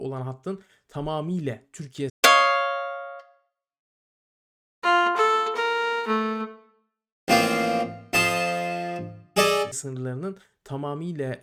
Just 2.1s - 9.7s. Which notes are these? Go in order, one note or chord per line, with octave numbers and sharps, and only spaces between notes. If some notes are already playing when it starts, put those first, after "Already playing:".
C#5 D#5 F5
F4
A4
A#4
A3
A1 F3 A#3 C4 F4
F2 F3 A5 C6 D#6
G#4 A4 D5 D#5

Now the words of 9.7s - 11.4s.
sınırlarının tamamıyla